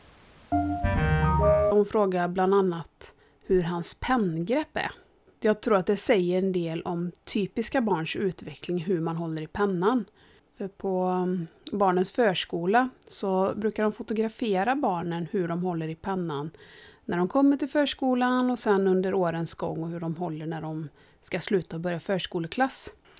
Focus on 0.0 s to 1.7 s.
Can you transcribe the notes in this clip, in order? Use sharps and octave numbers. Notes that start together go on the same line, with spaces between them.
F2 D4 F5
F#2 G3 B3
D2 D#3 C4
F3 A#5 D#6
E2 G#4 D#5 D6